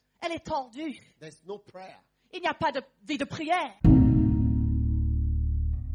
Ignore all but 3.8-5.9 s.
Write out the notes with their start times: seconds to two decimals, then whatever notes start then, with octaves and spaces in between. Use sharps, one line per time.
3.84 D1 D#4